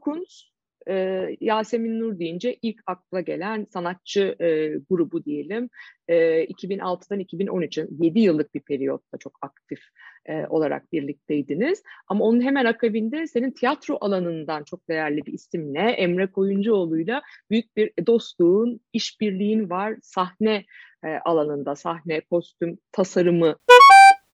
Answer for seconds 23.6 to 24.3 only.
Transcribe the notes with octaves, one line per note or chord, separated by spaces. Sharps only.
B4
C#6
G5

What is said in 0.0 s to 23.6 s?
Kunz e, Yasemin Nur deyince ilk akla gelen sanatçı e, grubu diyelim. E, 2006'dan 2013'e 7 yıllık bir periyotta çok aktif e, olarak birlikteydiniz. Ama onun hemen akabinde senin tiyatro alanından çok değerli bir isimle Emre Koyuncuoğlu'yla büyük bir dostluğun, işbirliğin var sahne e, alanında, sahne, kostüm, tasarımı